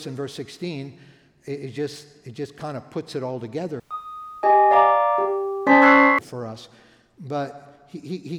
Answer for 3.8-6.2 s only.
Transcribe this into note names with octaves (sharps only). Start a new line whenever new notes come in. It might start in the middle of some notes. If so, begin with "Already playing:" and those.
D#6
G4 D#5 G#5
D5 F5 A#5 D6
G4
C#4 C5 D5 A5 C6 B6
C#6 E6 F#6 G#6 B6 C7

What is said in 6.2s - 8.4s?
for us. But he, he